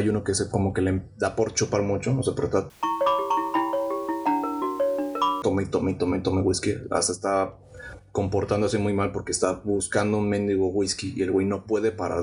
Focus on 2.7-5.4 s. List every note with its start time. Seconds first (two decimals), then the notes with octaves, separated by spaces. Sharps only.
2.83 E4 A#5 C#6
3.01 C#5
3.06 B5 D6
3.19 G4
3.30 A#5 C#6
3.37 E4
3.54 E4 G5 B5
3.73 C#5
3.90 G4
4.09 E4
4.26 D4 F#5 A#5
4.43 A#4
4.62 F#4
4.80 C#5
4.98 D4
5.15 A#4
5.22 B5 D6